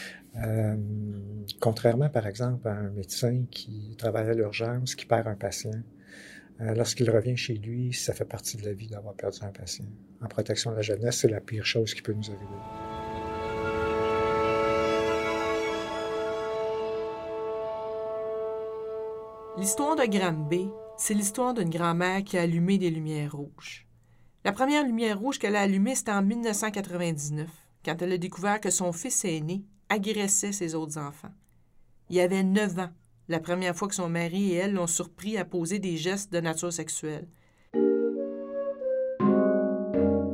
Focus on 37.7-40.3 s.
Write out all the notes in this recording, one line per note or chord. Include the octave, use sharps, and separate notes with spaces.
A#3 D4 G4 A#4
C#5
C5
G3 G#3 C4 F#4 C6
F2 G#3 C#4 A#4 D5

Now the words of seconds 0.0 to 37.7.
Euh, contrairement, par exemple, à un médecin qui travaille à l'urgence, qui perd un patient, euh, lorsqu'il revient chez lui, ça fait partie de la vie d'avoir perdu un patient. En protection de la jeunesse, c'est la pire chose qui peut nous arriver. L'histoire de Granby, c'est l'histoire d'une grand-mère qui a allumé des lumières rouges. La première lumière rouge qu'elle a allumée, c'était en 1999, quand elle a découvert que son fils aîné agressait ses autres enfants. Il avait neuf ans la première fois que son mari et elle l'ont surpris à poser des gestes de nature sexuelle.